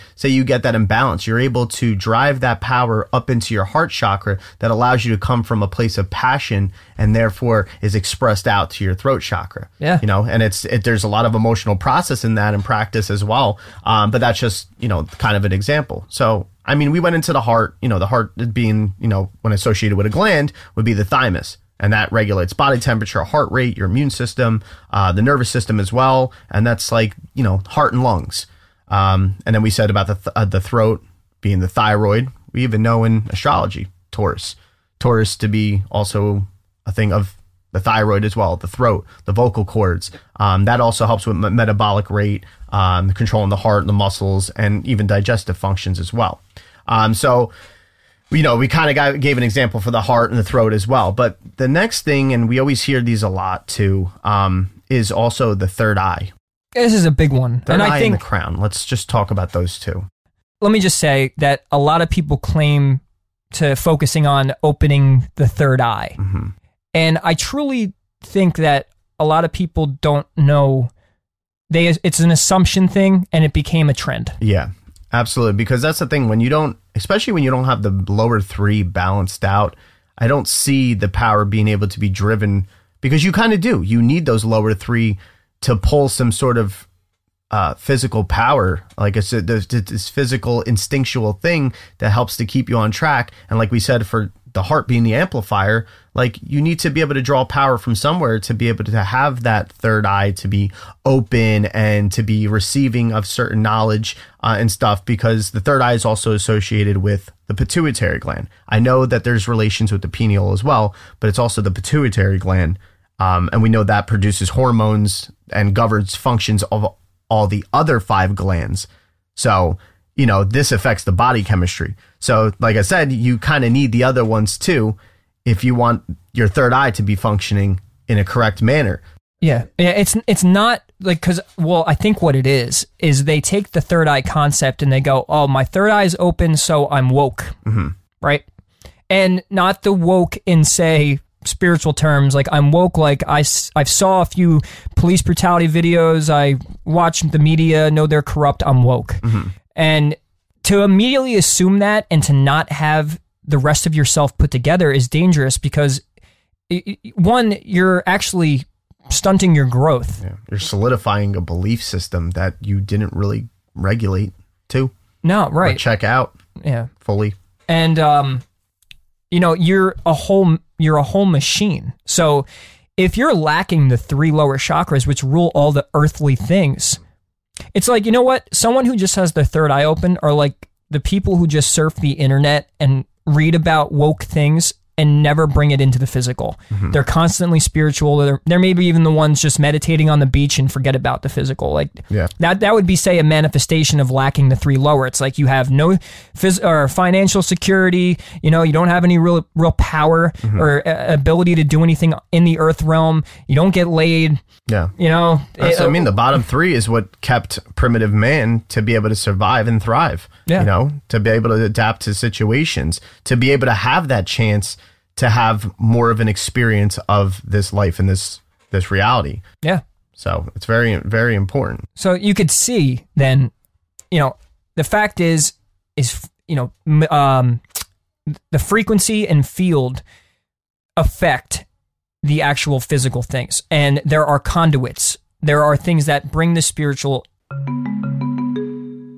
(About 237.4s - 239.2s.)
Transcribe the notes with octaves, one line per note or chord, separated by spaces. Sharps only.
C#3
B3
G#3
C#3
B3
B3
G#4